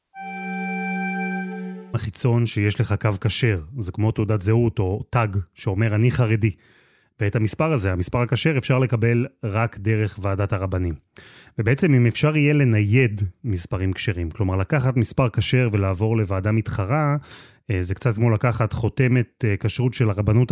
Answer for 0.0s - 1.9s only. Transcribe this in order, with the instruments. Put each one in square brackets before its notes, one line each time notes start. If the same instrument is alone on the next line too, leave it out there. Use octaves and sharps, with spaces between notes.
[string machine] F#3 A4 [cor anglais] G5